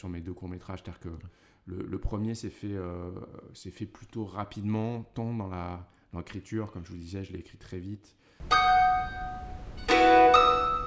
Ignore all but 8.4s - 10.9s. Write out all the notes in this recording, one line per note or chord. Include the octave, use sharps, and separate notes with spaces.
F#5 D#6 G6
B3 E4 F#4 B4
D#6 E6